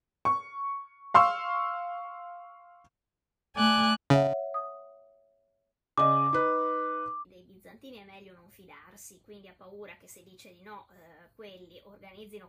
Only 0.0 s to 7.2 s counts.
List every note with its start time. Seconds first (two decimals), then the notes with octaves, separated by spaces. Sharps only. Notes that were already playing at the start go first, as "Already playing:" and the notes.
0.25 C#6
1.14 F5 C6 C#6 E6
3.56 A3 D5 G#5 F#6
4.10 C#3 C#5 E5 F#5
4.54 D#6
5.98 C#3 D5 D#5 D6
6.33 D#4 B4